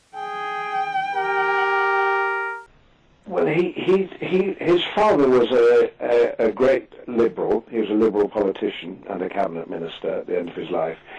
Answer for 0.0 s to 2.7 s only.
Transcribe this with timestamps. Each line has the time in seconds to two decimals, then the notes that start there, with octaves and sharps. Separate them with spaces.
0.15 G#4 G5
1.15 G4 A#4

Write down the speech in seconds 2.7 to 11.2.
Well, he, he, he, his father was a, a, a great liberal. He was a liberal politician and a cabinet minister at the end of his life.